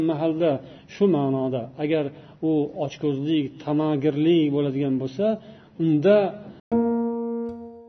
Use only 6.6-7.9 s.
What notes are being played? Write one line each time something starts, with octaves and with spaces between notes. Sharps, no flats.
A#3